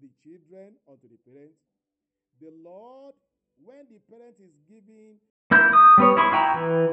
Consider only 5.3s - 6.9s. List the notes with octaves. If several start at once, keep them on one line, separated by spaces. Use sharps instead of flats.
A#3 E4 G6
D#6
G3 B3 C#5
E4 G#4 B5 C#6
E4 F#4 G5 A#5
E3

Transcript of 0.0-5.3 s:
the children unto the parents, the Lord, when the parent is giving,